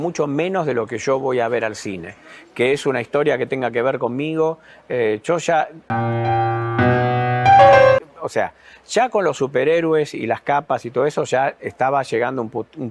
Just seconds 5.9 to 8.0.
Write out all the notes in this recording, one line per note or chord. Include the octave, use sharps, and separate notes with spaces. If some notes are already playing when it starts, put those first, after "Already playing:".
Already playing: A#2 G5
G5
B2
G5
C#5
C5